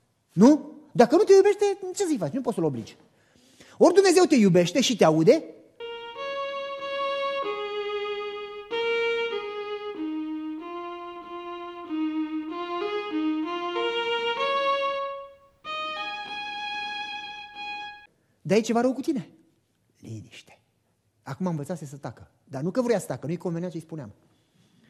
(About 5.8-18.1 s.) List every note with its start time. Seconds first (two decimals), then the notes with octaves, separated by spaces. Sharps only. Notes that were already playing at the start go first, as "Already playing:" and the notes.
Already playing: A#4
6.18 C#5
6.80 C#5
7.44 G#4
8.71 A#4
9.33 G#4
9.96 D#4
10.59 F4
11.23 F4
11.86 D#4
12.50 F4
12.81 G#4
13.12 D#4
13.44 F4
13.76 A#4
14.39 C#5
15.65 D#5
15.97 G#5
16.28 G#5
17.55 G#5